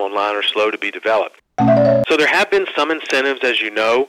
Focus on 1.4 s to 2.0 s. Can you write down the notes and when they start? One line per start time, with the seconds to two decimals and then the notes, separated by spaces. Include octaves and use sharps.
1.58 B2 A3 C#4 F#5
1.68 E5
1.77 D5
1.85 C#5 E5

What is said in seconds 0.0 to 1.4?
online or slow to be developed.